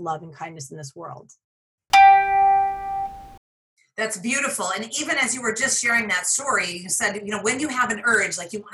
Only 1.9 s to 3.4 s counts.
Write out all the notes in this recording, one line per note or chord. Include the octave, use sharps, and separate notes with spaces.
G4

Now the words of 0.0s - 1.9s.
love and kindness in this world.